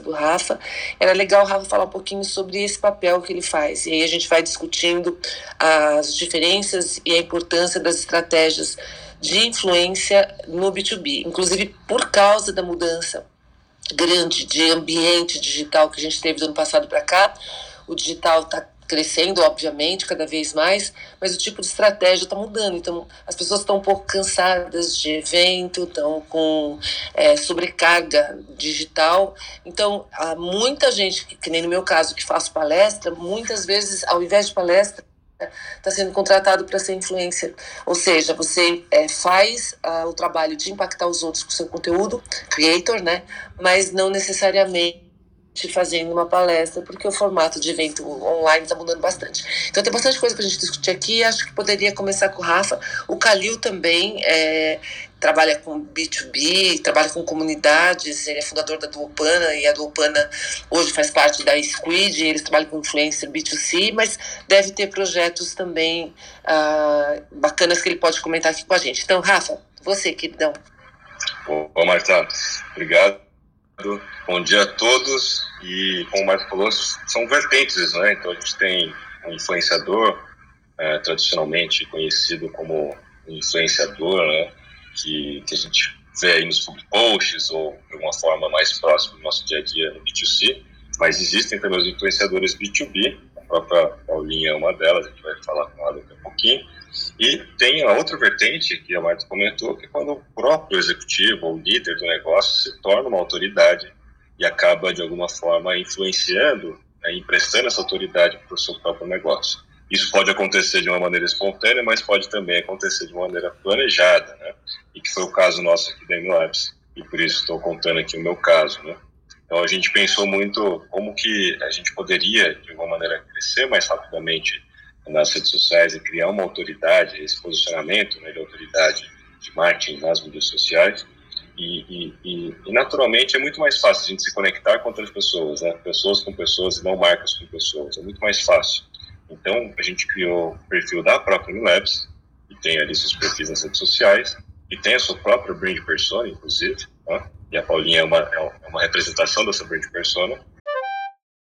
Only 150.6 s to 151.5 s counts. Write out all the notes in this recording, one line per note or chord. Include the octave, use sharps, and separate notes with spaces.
D5
C5
G5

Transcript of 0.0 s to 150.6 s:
do Rafa, era legal o Rafa falar um pouquinho sobre esse papel que ele faz, e aí a gente vai discutindo as diferenças e a importância das estratégias de influência no B2B, inclusive por causa da mudança grande de ambiente digital que a gente teve do ano passado para cá. O digital está crescendo, obviamente, cada vez mais, mas o tipo de estratégia está mudando. Então, as pessoas estão um pouco cansadas de evento, estão com é, sobrecarga digital. Então, há muita gente, que, nem no meu caso, que faço palestra, muitas vezes, ao invés de palestra, está sendo contratado para ser influencer. Ou seja, você é, faz uh, o trabalho de impactar os outros com seu conteúdo, creator, né? Mas não necessariamente fazendo uma palestra, porque o formato de evento online está mudando bastante. Então tem bastante coisa para a gente discutir aqui. Acho que poderia começar com o Rafa. O Calil também é, trabalha com B2B, trabalha com comunidades, ele é fundador da Duopana e a Duopana hoje faz parte da Squid, eles trabalham com influencer B2C, mas deve ter projetos também uh, bacanas que ele pode comentar aqui com a gente. Então, Rafa, você, queridão. Ô, Marta, obrigado Bom dia a todos. E como o Marco falou, são vertentes, né? Então a gente tem um influenciador, é, tradicionalmente conhecido como influenciador, né? Que, que a gente vê aí nos posts ou de alguma forma mais próxima do nosso dia a dia no B2C. Mas existem também os influenciadores B2B, a própria Paulinha é uma delas, a gente vai falar com ela daqui a pouquinho. E tem a outra vertente, que a Marta comentou, que é quando o próprio executivo ou líder do negócio se torna uma autoridade e acaba, de alguma forma, influenciando, né, emprestando essa autoridade para o seu próprio negócio. Isso pode acontecer de uma maneira espontânea, mas pode também acontecer de uma maneira planejada, né? E que foi o caso nosso aqui da MLabs. E por isso estou contando aqui o meu caso, né? Então a gente pensou muito como que a gente poderia, de alguma maneira, crescer mais rapidamente nas redes sociais e criar uma autoridade, esse posicionamento né, de autoridade de marketing nas mídias sociais. E, e, e, e, naturalmente é muito mais fácil a gente se conectar com outras pessoas, né? pessoas com pessoas e não marcas com pessoas, é muito mais fácil. Então a gente criou o perfil da própria Unilabs, e tem ali seus perfis nas redes sociais, e tem a sua própria brand persona, inclusive, né? e a Paulinha é uma, é uma representação dessa brand persona,